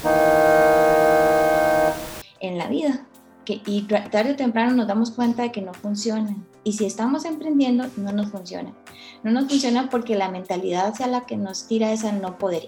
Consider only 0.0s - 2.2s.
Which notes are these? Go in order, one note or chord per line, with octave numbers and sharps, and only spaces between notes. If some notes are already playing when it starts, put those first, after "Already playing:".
D#3 E3 A#3 D#4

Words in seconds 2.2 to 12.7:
en la vida. Que, y tarde o temprano nos damos cuenta de que no funcionan. Y si estamos emprendiendo, no nos funciona. No nos funciona porque la mentalidad hacia la que nos tira es no poder.